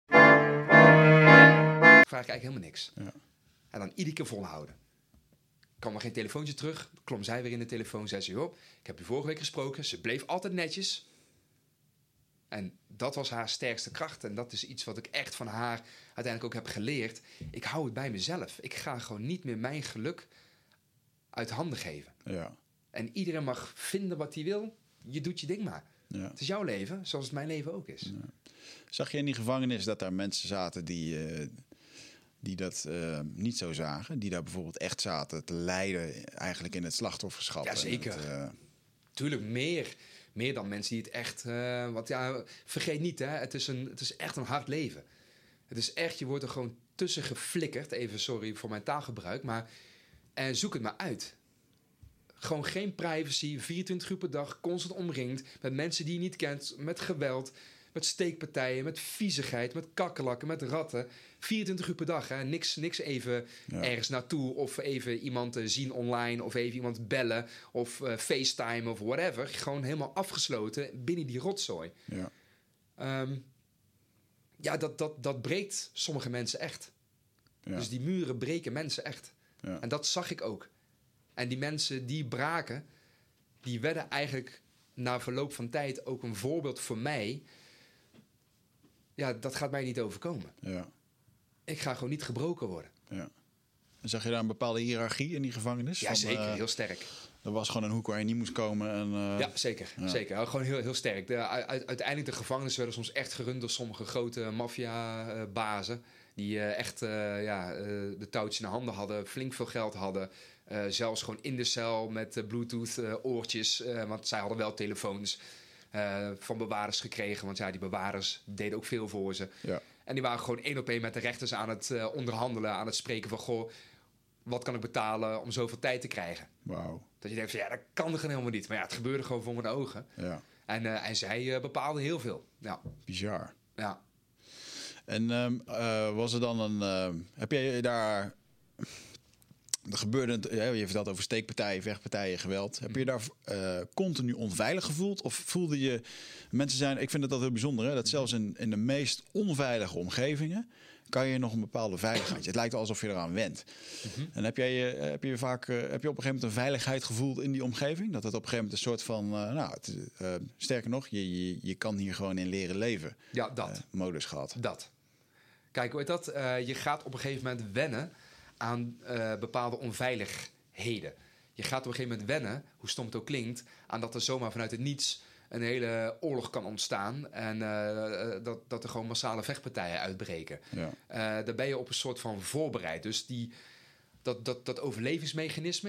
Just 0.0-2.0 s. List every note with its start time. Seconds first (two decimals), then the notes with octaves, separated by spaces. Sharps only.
0.13 G2 D3 E3 A3 C#4 F4
0.69 G2 D#3 E3 A3 C#4 F4
1.25 G2 E3 A3 C#4 F4
1.82 E3 A3 C#4 F4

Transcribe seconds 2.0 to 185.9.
vraag ik eigenlijk helemaal niks. ja. En dan iedere keer volhouden. kwam er geen telefoontje terug. Klom zij weer in de telefoon. Zei ze, joh, ik heb u vorige week gesproken. Ze bleef altijd netjes. En dat was haar sterkste kracht. En dat is iets wat ik echt van haar uiteindelijk ook heb geleerd. Ik hou het bij mezelf. Ik ga gewoon niet meer mijn geluk uit handen geven. ja. En iedereen mag vinden wat hij wil. Je doet je ding maar. ja. Het is jouw leven, zoals het mijn leven ook is. Zag je in die gevangenis dat daar mensen zaten die, eh, die dat eh, niet zo zagen? Die daar bijvoorbeeld echt zaten te lijden eigenlijk in het slachtofferschap? Ja, en zeker. het, eh, Tuurlijk, meer. Meer dan mensen die het echt... eh, want ja, vergeet niet, hè, het, is een, het is echt een hard leven. Het is echt, je wordt er gewoon tussen geflikkerd. Even sorry voor mijn taalgebruik, maar... En zoek het maar uit. Gewoon geen privacy, 24 uur per dag, constant omringd... met mensen die je niet kent, met geweld... met steekpartijen, met viezigheid, met kakkelakken, met ratten. 24 uur per dag, hè. Niks, niks even Ja. ergens naartoe... of even iemand eh, zien online, of even iemand bellen... of eh, FaceTime of whatever. Gewoon helemaal afgesloten binnen die rotzooi. ja. Ehm, ja, dat, dat, dat breekt sommige mensen echt. Ja. Dus die muren breken mensen echt. ja. En dat zag ik ook. En die mensen die braken, die werden eigenlijk na verloop van tijd ook een voorbeeld voor mij. Ja, dat gaat mij niet overkomen. ja. Ik ga gewoon niet gebroken worden. ja. En zag je daar een bepaalde hiërarchie in die gevangenis? Ja, Van, zeker. eh, heel sterk. Dat was gewoon een hoek waar je niet moest komen. En, uh, ja, zeker. ja. zeker. Gewoon heel, heel sterk. De, uit, uiteindelijk de gevangenissen werden soms echt gerund door sommige grote maffiabazen. Die uh, echt ja, de touwtjes in de handen hadden, flink veel geld hadden. zelfs gewoon in de cel met Bluetooth-oortjes. want zij hadden wel telefoons van bewaarders gekregen. Want ja, die bewaarders deden ook veel voor ze. Ja. En die waren gewoon één op één met de rechters aan het onderhandelen, aan het spreken van... Goh, wat kan ik betalen om zoveel tijd te krijgen? Wauw. Dat je denkt van ja, dat kan er helemaal niet. Maar ja, het gebeurde gewoon voor mijn ogen. Ja. En, uh, en zij bepaalde heel veel. Ja. Bizar. Ja. En um, uh, was er dan een. heb jij daar. Er gebeurde, je vertelt over steekpartijen, vechtpartijen, geweld. Heb je daar continu onveilig gevoeld? Of voelde je. Mensen zijn. Ik vind het dat heel bijzonder, hè, dat zelfs in, in de meest onveilige omgevingen kan je nog een bepaalde veiligheid. Het lijkt alsof je eraan went. Mm -hmm. En heb, jij, heb je vaak heb je op een gegeven moment een veiligheid gevoeld in die omgeving? Dat het op een gegeven moment een soort van, uh, nou, het, uh, sterker nog, je, je, je kan hier gewoon in leren leven. Ja, dat. Modus gehad. Dat. Kijk, hoe heet dat? je gaat op een gegeven moment wennen aan bepaalde onveiligheden. Je gaat op een gegeven moment wennen, hoe stom het ook klinkt, aan dat er zomaar vanuit het niets een hele oorlog kan ontstaan. En uh, dat, dat er gewoon massale vechtpartijen uitbreken. Ja. Uh, daar ben je op een soort van voorbereid. Dus die, dat, dat, dat overlevingsmechanisme.